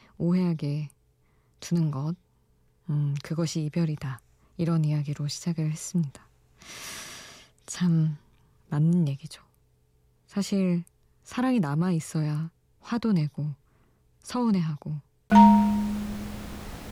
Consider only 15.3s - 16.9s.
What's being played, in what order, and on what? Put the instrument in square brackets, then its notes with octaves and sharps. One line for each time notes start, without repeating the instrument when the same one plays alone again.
[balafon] G#3 A#5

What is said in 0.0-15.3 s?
오해하게 두는 것, 음, 그것이 이별이다. 이런 이야기로 시작을 했습니다. 참, 맞는 얘기죠. 사실, 사랑이 남아 있어야 화도 내고 서운해하고